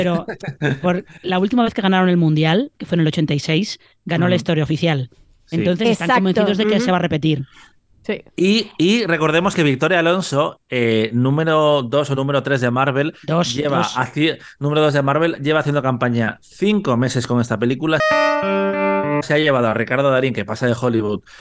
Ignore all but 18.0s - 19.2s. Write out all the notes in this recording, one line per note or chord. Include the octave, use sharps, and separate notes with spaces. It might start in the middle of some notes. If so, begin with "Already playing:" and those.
Already playing: D#5
D4
G3
D4
D3